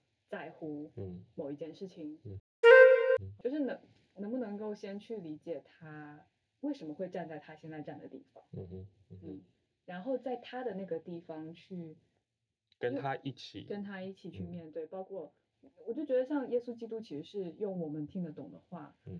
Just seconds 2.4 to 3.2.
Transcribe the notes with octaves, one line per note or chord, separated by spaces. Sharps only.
A#4
C5